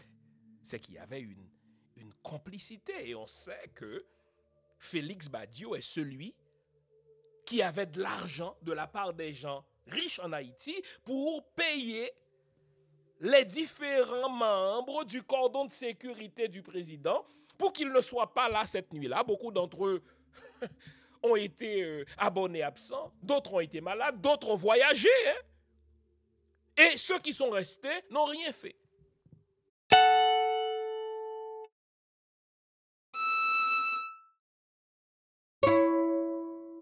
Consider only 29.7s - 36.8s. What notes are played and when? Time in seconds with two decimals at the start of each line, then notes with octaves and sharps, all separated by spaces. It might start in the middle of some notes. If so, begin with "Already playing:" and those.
29.92 A4 F#5
33.17 E6
35.63 E4 C#5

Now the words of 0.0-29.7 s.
C'est qu'il y avait une, une complicité et on sait que Félix Badio est celui qui avait de l'argent de la part des gens riches en Haïti pour payer les différents membres du cordon de sécurité du président pour qu'ils ne soient pas là cette nuit-là. Beaucoup d'entre eux ont été euh, abonnés absents, d'autres ont été malades, d'autres ont voyagé. Hein. Et ceux qui sont restés n'ont rien fait.